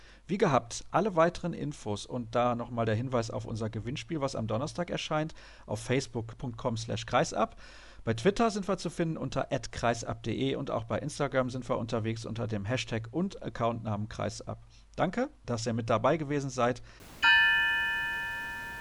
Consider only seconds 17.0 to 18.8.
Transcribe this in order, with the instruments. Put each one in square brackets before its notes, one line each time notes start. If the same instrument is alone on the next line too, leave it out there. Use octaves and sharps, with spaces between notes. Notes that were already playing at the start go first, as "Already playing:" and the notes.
[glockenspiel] A#5 F6 G6 A6 D#7 F#7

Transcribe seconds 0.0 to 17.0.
Wie gehabt, alle weiteren Infos und da nochmal der Hinweis auf unser Gewinnspiel, was am Donnerstag erscheint, auf facebook.com slash kreisab. Bei Twitter sind wir zu finden unter kreisab.de und auch bei Instagram sind wir unterwegs unter dem Hashtag und Accountnamen kreisab. Danke, dass ihr mit dabei gewesen seid.